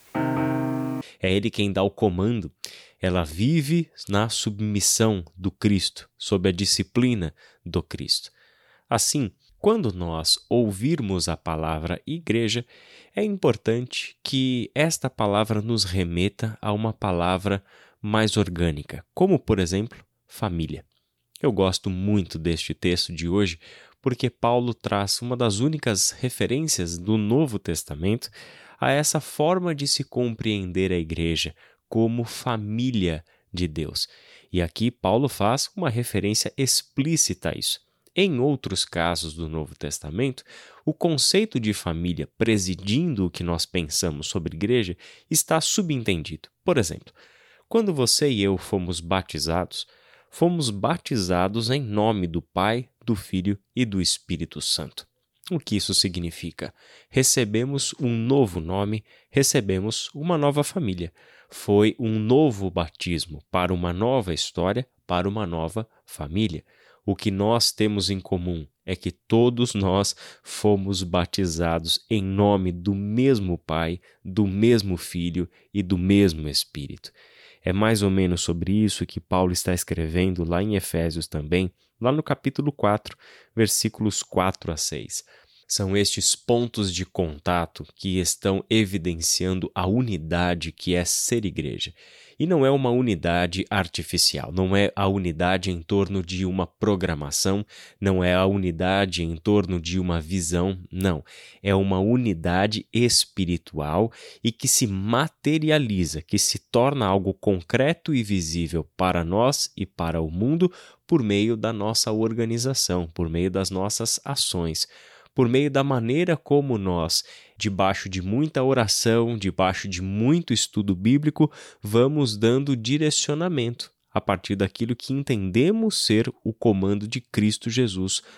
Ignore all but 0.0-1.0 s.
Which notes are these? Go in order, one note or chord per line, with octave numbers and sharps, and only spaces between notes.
C3 D#3
C3 D#3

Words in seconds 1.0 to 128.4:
é ele quem dá o comando. Ela vive na submissão do Cristo, sob a disciplina do Cristo. Assim, quando nós ouvirmos a palavra igreja, é importante que esta palavra nos remeta a uma palavra mais orgânica, como, por exemplo, família. Eu gosto muito deste texto de hoje porque Paulo traz uma das únicas referências do Novo Testamento a essa forma de se compreender a igreja como família de Deus. E aqui Paulo faz uma referência explícita a isso. Em outros casos do Novo Testamento, o conceito de família presidindo o que nós pensamos sobre igreja está subentendido. Por exemplo, quando você e eu fomos batizados, fomos batizados em nome do Pai, do Filho e do Espírito Santo. O que isso significa? Recebemos um novo nome, recebemos uma nova família. Foi um novo batismo para uma nova história, para uma nova família. O que nós temos em comum é que todos nós fomos batizados em nome do mesmo Pai, do mesmo Filho e do mesmo Espírito. É mais ou menos sobre isso que Paulo está escrevendo lá em Efésios também, lá no capítulo 4, versículos 4 a 6. São estes pontos de contato que estão evidenciando a unidade que é ser igreja. E não é uma unidade artificial, não é a unidade em torno de uma programação, não é a unidade em torno de uma visão, não. É uma unidade espiritual e que se materializa, que se torna algo concreto e visível para nós e para o mundo por meio da nossa organização, por meio das nossas ações por meio da maneira como nós, debaixo de muita oração, debaixo de muito estudo bíblico, vamos dando direcionamento a partir daquilo que entendemos ser o comando de Cristo Jesus